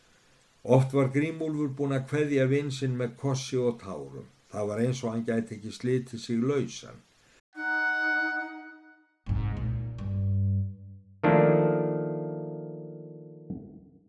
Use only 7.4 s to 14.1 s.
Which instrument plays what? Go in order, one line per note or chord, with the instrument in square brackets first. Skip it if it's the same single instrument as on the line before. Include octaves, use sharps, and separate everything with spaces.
[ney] D#4 [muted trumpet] F#5
[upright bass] C2 G#2
A#2
G2
[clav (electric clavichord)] D#3 F3 A3 A#3 D4 E4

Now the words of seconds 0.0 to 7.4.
Oft var grímúlfur búin að hveðja vinsinn með kossi og tárum. Það var eins og hann gæti ekki slitið sig lausan.